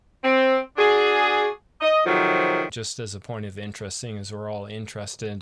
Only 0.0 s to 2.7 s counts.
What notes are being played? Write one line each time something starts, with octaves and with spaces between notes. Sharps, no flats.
C4
D4 F#4 G#4
D#5
F2 C3 D#3 F3 F#3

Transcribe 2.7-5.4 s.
Just as a point of interest, seeing as we're all interested